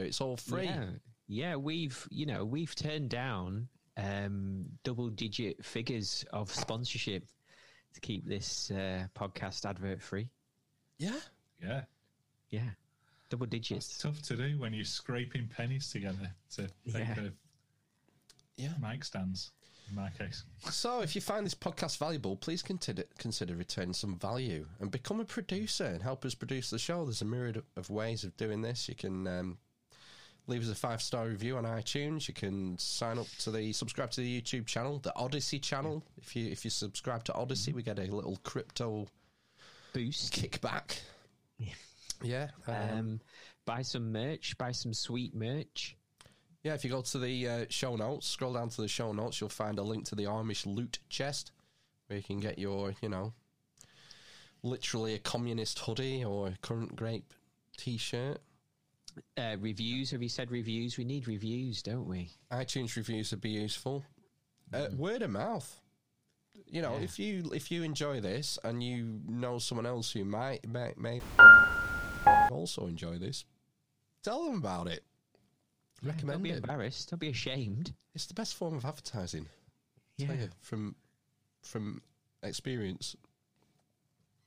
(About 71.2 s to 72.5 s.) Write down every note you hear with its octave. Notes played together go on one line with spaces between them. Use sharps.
F6
G#5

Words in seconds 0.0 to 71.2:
It's all free. Yeah. Yeah, we've you know we've turned down um, double digit figures of sponsorship to keep this uh, podcast advert free. Yeah. Yeah. Yeah, double It's digits. tough to do when you're scraping pennies together to pay Yeah. for Yeah. mic stands, in my case. So, if you find this podcast valuable, please consider consider returning some value and become a producer and help us produce the show. There's a myriad of ways of doing this. You can um, leave us a five star review on iTunes. You can sign up to the subscribe to the YouTube channel, the Odysee channel. If you if you subscribe to Odysee, we get a little crypto Boost. kickback. Yeah, um, Um, buy some merch. Buy some sweet merch. yeah. If you go to the uh, show notes, scroll down to the show notes, you'll find a link to the Amish loot chest, where you can get your, you know, literally a communist hoodie or a current grape t-shirt. Uh, reviews. Have you said reviews? We need reviews, don't we? iTunes reviews would be useful. Uh, word of mouth. You know, Yeah. if you if you enjoy this and you know someone else who might may, may